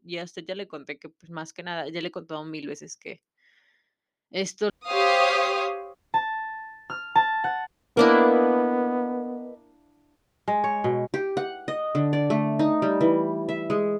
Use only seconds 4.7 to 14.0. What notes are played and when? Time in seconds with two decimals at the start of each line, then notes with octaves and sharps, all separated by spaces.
4.86 G4 C5 C#5 F5 D#6
6.14 A5
6.90 F6
7.15 A5
7.44 F#5
7.97 A#3 B3 D4 E4 A#4 B4 D#5
10.48 G#3
10.64 C#5
10.84 B2
11.14 G4
11.37 F#5
11.68 D#5
11.95 D3
12.13 D5
12.30 A3
12.59 D#4
12.82 G3
13.01 E3
13.49 E5
13.70 G#3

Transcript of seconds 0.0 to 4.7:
ya usted ya le conté que, pues, más que nada, ya le he contado mil veces que esto